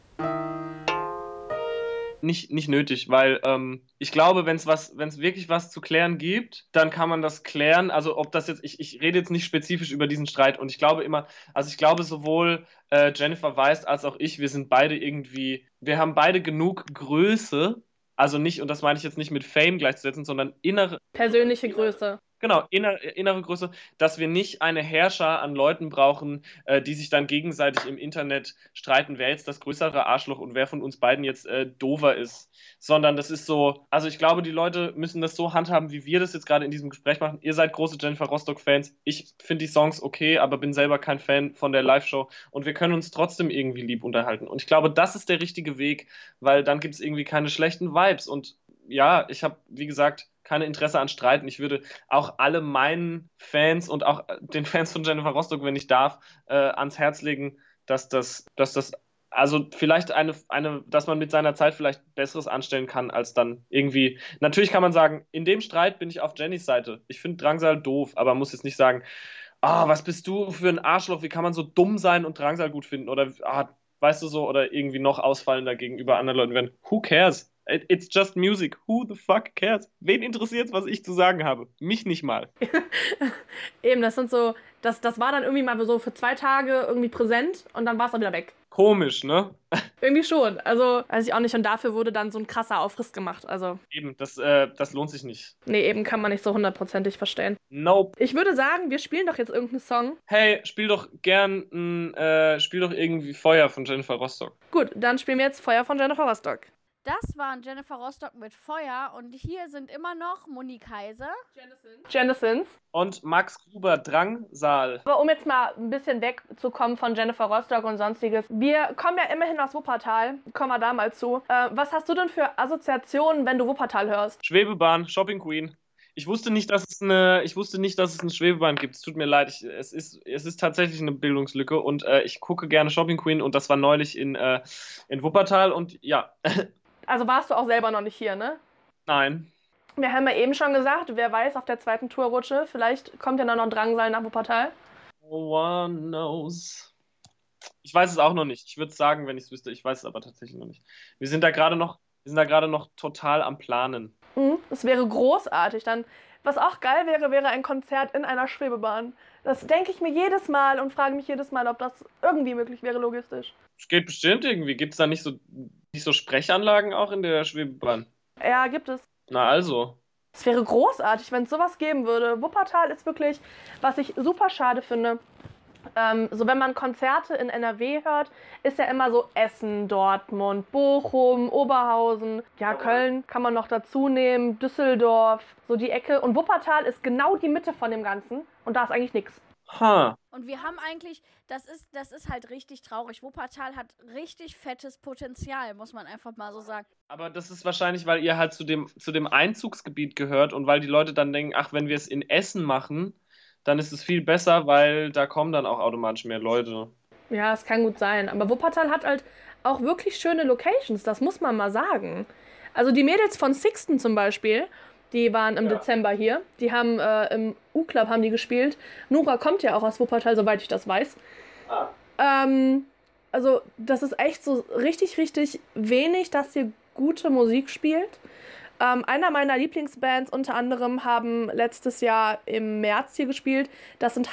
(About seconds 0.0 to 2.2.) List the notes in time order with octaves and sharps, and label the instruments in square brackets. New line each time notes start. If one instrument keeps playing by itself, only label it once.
[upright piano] D#3 E5 [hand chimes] E4 D#6
[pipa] F3 [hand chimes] G#4
[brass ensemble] A#4 [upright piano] D#5